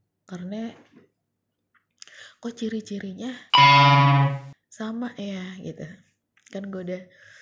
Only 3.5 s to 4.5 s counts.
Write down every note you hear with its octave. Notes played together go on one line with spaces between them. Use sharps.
C#3 B5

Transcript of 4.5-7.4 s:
sama ya gitu. Kan gue udah